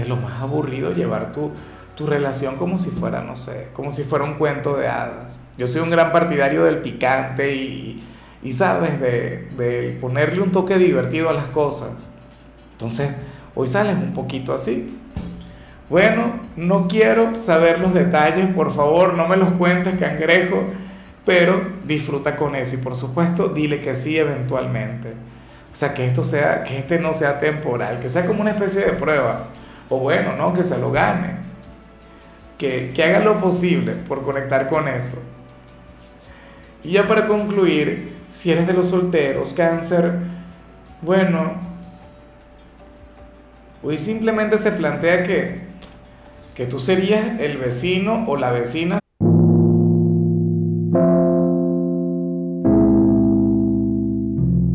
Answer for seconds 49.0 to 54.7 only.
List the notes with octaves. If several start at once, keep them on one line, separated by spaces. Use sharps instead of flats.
G#2 E3 A#3 F4
F3 C4 F4 C5 E5
C2 A#2 G#3 C4 E4
C#2 C3 F3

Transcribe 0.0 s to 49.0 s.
de lo más aburrido llevar tu, tu relación como si fuera, no sé, como si fuera un cuento de hadas. Yo soy un gran partidario del picante y, y sabes, de, de ponerle un toque divertido a las cosas. Entonces, hoy sales un poquito así. Bueno, no quiero saber los detalles, por favor, no me los cuentes, cangrejo, pero disfruta con eso y por supuesto dile que sí eventualmente. O sea, que esto sea, que este no sea temporal, que sea como una especie de prueba. O bueno, ¿no? Que se lo gane. Que, que haga lo posible por conectar con eso. Y ya para concluir, si eres de los solteros, cáncer, bueno, hoy simplemente se plantea que, que tú serías el vecino o la vecina